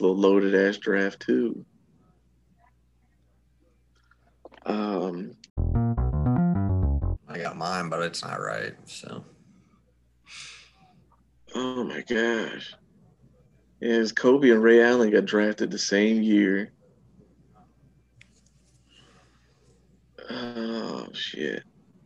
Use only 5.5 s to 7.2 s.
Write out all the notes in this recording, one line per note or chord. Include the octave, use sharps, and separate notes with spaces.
E1
A#2
B1
D2
B2
F3
G2
F#2
C#2
F1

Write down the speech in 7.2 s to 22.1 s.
I got mine, but it's not right. So Oh my gosh. Yes, Kobe and Ray Allen got drafted the same year. Oh shit.